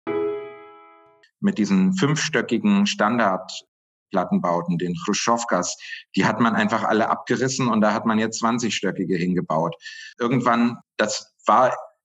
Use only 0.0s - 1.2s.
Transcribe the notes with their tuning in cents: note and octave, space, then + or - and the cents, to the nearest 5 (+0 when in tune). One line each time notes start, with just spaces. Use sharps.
E4 +0 G#4 +0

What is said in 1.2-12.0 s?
mit diesen fünfstöckigen Standardplattenbauten, den Khrushchevkas, die hat man einfach alle abgerissen und da hat man jetzt 20-stöckige hingebaut. Irgendwann, das war